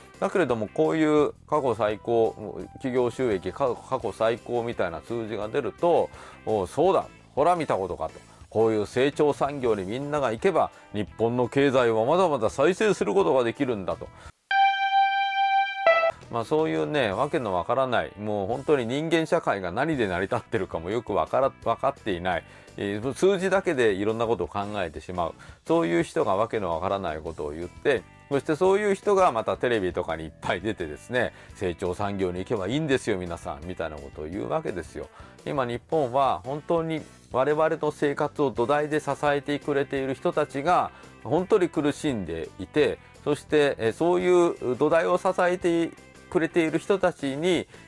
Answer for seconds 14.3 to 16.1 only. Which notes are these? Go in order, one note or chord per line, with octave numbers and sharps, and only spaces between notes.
G5
E5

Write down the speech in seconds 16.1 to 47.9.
まあそういうね、わけのわからない、もう本当に人間社会が何で成り立ってるかもよくわから、分かっていない、え、数字だけでいろんなことを考えてしまう。そういう人がわけのわからないことを言って、そしてそういう人がまたテレビとかにいっぱい出てですね、成長産業に行けばいいんですよ皆さん、みたいなことを言うわけですよ。今日本は本当に我々の生活を土台で支えてくれている人たちが本当に苦しんでいてそしてそういう土台を支えてくれている人たちに